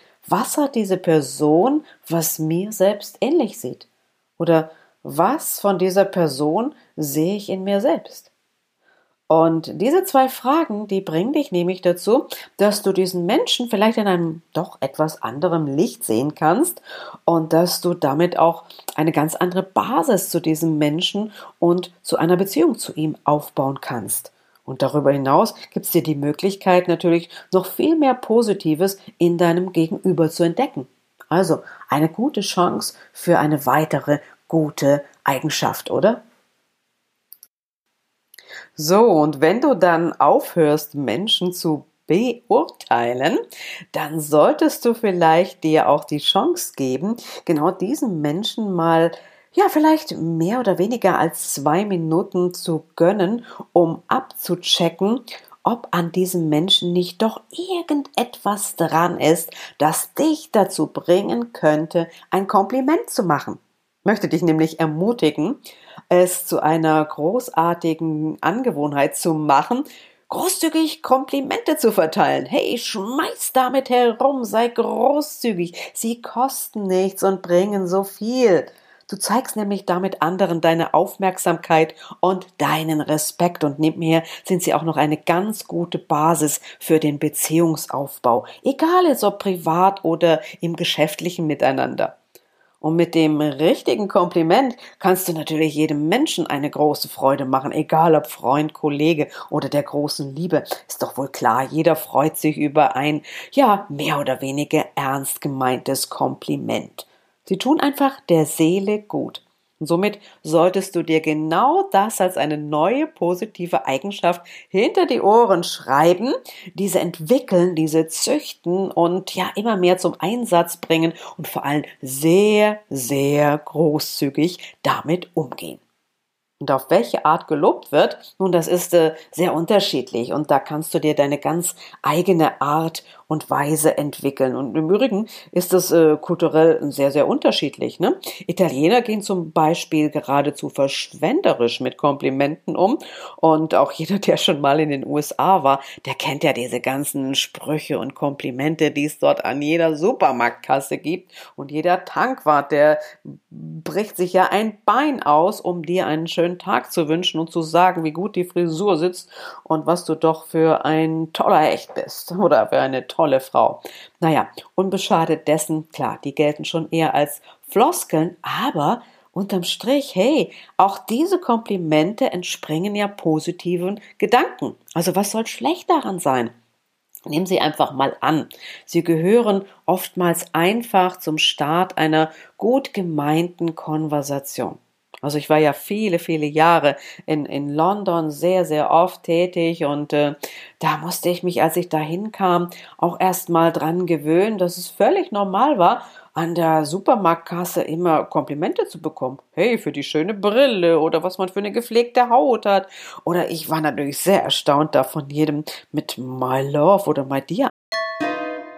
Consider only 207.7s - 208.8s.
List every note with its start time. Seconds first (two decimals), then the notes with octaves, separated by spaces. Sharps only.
207.92 E5 C#6 A6
208.20 D#4 F4 B4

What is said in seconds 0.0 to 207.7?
was hat diese Person, was mir selbst ähnlich sieht? Oder was von dieser Person sehe ich in mir selbst? Und diese zwei Fragen, die bringen dich nämlich dazu, dass du diesen Menschen vielleicht in einem doch etwas anderem Licht sehen kannst und dass du damit auch eine ganz andere Basis zu diesem Menschen und zu einer Beziehung zu ihm aufbauen kannst. Und darüber hinaus gibt es dir die Möglichkeit natürlich noch viel mehr Positives in deinem Gegenüber zu entdecken. Also eine gute Chance für eine weitere gute Eigenschaft, oder? So, und wenn du dann aufhörst, Menschen zu beurteilen, dann solltest du vielleicht dir auch die Chance geben, genau diesen Menschen mal ja, vielleicht mehr oder weniger als zwei Minuten zu gönnen, um abzuchecken, ob an diesem Menschen nicht doch irgendetwas dran ist, das dich dazu bringen könnte, ein Kompliment zu machen. Ich möchte dich nämlich ermutigen, es zu einer großartigen Angewohnheit zu machen, großzügig Komplimente zu verteilen. Hey, schmeiß damit herum, sei großzügig. Sie kosten nichts und bringen so viel. Du zeigst nämlich damit anderen deine Aufmerksamkeit und deinen Respekt und nebenher sind sie auch noch eine ganz gute Basis für den Beziehungsaufbau, egal ob privat oder im geschäftlichen Miteinander. Und mit dem richtigen Kompliment kannst du natürlich jedem Menschen eine große Freude machen, egal ob Freund, Kollege oder der großen Liebe. Ist doch wohl klar, jeder freut sich über ein, ja, mehr oder weniger ernst gemeintes Kompliment. Sie tun einfach der Seele gut. Und somit solltest du dir genau das als eine neue positive Eigenschaft hinter die Ohren schreiben, diese entwickeln, diese züchten und ja immer mehr zum Einsatz bringen und vor allem sehr, sehr großzügig damit umgehen. Und auf welche Art gelobt wird, nun, das ist äh, sehr unterschiedlich und da kannst du dir deine ganz eigene Art und Weise entwickeln. Und im Übrigen ist das äh, kulturell sehr, sehr unterschiedlich. Ne? Italiener gehen zum Beispiel geradezu verschwenderisch mit Komplimenten um. Und auch jeder, der schon mal in den USA war, der kennt ja diese ganzen Sprüche und Komplimente, die es dort an jeder Supermarktkasse gibt. Und jeder Tankwart, der bricht sich ja ein Bein aus, um dir einen schönen Tag zu wünschen und zu sagen, wie gut die Frisur sitzt und was du doch für ein toller Hecht bist oder für eine tolle Frau. Naja, unbeschadet dessen, klar, die gelten schon eher als Floskeln, aber unterm Strich, hey, auch diese Komplimente entspringen ja positiven Gedanken. Also was soll schlecht daran sein? Nehmen Sie einfach mal an. Sie gehören oftmals einfach zum Start einer gut gemeinten Konversation. Also ich war ja viele, viele Jahre in, in London sehr, sehr oft tätig und äh, da musste ich mich, als ich da hinkam, auch erst mal dran gewöhnen, dass es völlig normal war, an der Supermarktkasse immer Komplimente zu bekommen. Hey, für die schöne Brille oder was man für eine gepflegte Haut hat. Oder ich war natürlich sehr erstaunt, da von jedem mit My Love oder My Dear